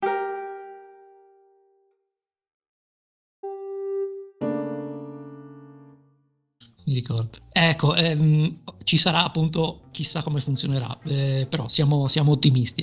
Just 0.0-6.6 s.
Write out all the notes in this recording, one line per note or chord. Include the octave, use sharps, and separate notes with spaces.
G4 A#4
G4
C#3 A3 A#3 D4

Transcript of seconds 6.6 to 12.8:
mi ricordo. Ecco, ehm, ci sarà appunto, chissà come funzionerà, eh, però siamo, siamo, ottimisti.